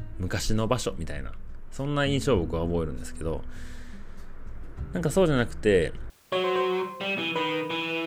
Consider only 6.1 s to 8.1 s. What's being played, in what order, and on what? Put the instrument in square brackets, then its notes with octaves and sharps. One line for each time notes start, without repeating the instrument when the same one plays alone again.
[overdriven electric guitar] F#3 [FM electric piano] C#5
[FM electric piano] C5
C5
[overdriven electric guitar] G3
E3
[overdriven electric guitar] D#3 [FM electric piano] B4
[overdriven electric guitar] E3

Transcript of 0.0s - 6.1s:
昔の場所みたいな、そんな印象を僕は覚えるんですけど、なんかそうじゃなくて、